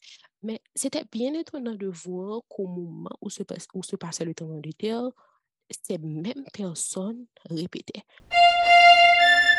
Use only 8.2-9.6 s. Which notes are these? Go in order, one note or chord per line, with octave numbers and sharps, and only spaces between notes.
F5
F5
A6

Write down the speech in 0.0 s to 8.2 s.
Mais c'était bien étonnant de voir qu'au moment où se, passait le tremblement de terre, ces mêmes personnes répétaient